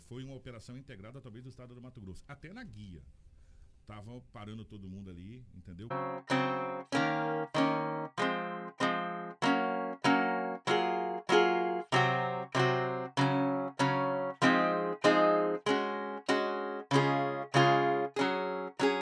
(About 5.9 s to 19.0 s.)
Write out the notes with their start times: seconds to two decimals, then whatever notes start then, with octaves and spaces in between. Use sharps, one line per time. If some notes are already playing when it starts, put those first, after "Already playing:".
Already playing: C#3 F#3 C4
6.30 C#3 F#3 C4
6.92 D#3 A#3 C#4
7.54 D#3 A#3 C#4
8.18 F3 G#3 C4
8.80 F3 G#3 C4
9.42 F#3 A#3 C#4
10.04 F#3 A#3 C#4
10.67 F#3 A#3 F4 G#4
11.29 F#3 A#3 F4 G#4
11.92 C3 F#3 C4 F#4
12.55 C3 F#3 C4 F#4
13.17 C#3 F#3 C#4
13.79 C#3 F#3 C#4
14.42 F3 G#3 C4 D#4 G#4
15.04 F3 G#3 C4 D#4 G#4
15.66 G#3 C#4 F#4
16.29 G#3 C#4 F#4
16.91 C#3 G#3 C#4 F4 G#4
17.54 C#3 G#3 C#4 F4 G#4
18.16 F#3 C#4 G#4
18.79 F#3 C#4 G#4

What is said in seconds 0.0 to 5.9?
Foi uma operação integrada, talvez, do estado do Mato Grosso. Até na guia. Estavam parando todo mundo ali, entendeu?